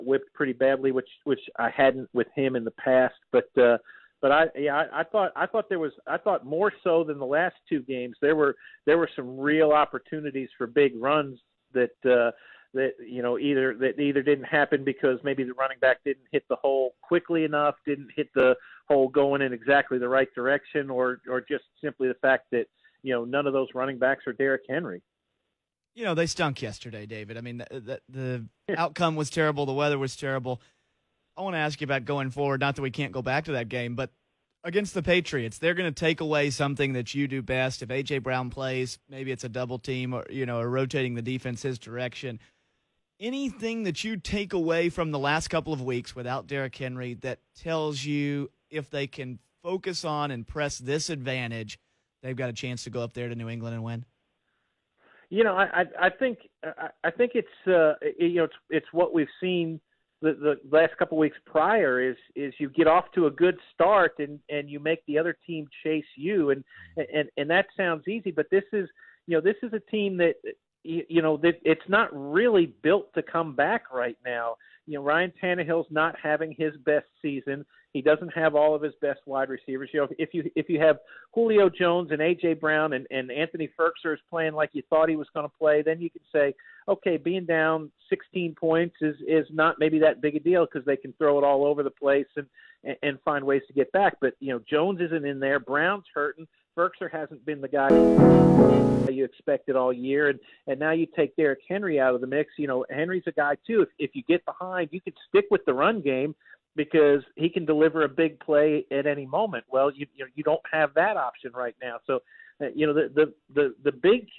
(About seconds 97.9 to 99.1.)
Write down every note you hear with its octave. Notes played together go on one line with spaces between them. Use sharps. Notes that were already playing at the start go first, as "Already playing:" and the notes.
Already playing: G#3 B3 E4
F#2 D3 F#3 B3 E4
B2 A3 C#4 G#4 B4